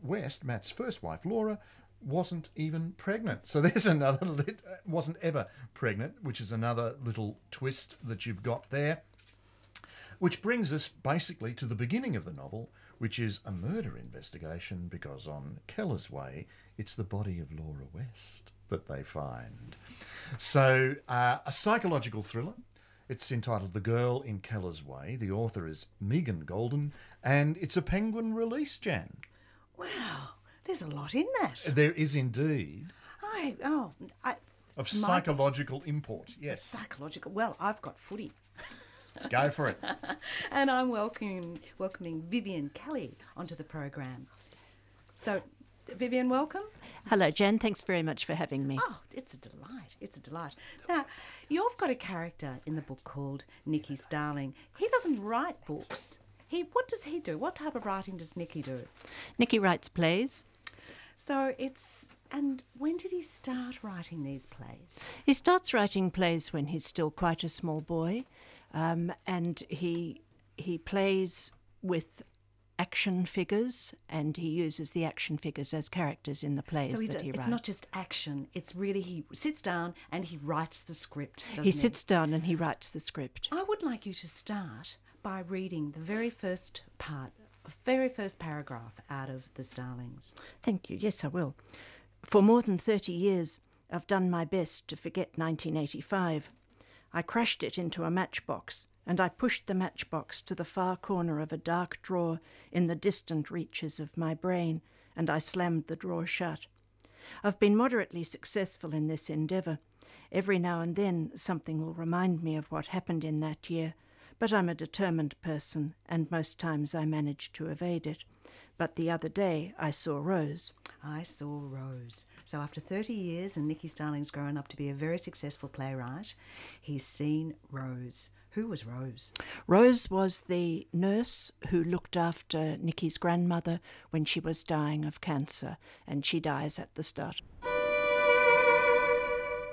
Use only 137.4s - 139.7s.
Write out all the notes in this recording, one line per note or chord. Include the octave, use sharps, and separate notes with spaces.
B4 D5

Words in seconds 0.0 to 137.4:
West, Matt's first wife, Laura, wasn't even pregnant. So there's another, lit, wasn't ever pregnant, which is another little twist that you've got there. Which brings us basically to the beginning of the novel, which is a murder investigation because on Keller's Way, it's the body of Laura West that they find. So, uh, a psychological thriller. It's entitled The Girl in Keller's Way. The author is Megan Goldin, and it's a penguin release, Jan. Wow. There's a lot in that. There is indeed. I oh I of psychological import. Yes. Psychological. Well, I've got footy. Go for it. and I'm welcoming welcoming Vivienne Kelly onto the program. So Vivienne, welcome. Hello, Jen. Thanks very much for having me. Oh, it's a delight. It's a delight. Now, you've got a character in the book called Nicky Starling. He doesn't write books. He, what does he do? What type of writing does Nicky do? Nicky writes plays. So it's and when did he start writing these plays? He starts writing plays when he's still quite a small boy, um, and he he plays with action figures, and he uses the action figures as characters in the plays So he that he it's not just action. It's really he sits down and he writes the script. He sits down and he writes the script. I would like you to start by reading the very first part, very first paragraph out of The Starlings. Thank you. Yes, I will. For more than 30 years, I've done my best to forget 1985. I crashed it into a matchbox, and I pushed the matchbox to the far corner of a dark drawer in the distant reaches of my brain, and I slammed the drawer shut. I've been moderately successful in this endeavour. Every now and then something will remind me of what happened in that year, but I'm a determined person, and most times I manage to evade it. But the other day I saw Rose. I saw Rose. So after 30 years and Nicky Starling's grown up to be a very successful playwright, he's seen Rose. Who was Rose? Rose was the nurse who looked after Nicky's grandmother when she was dying of cancer, and she dies at the start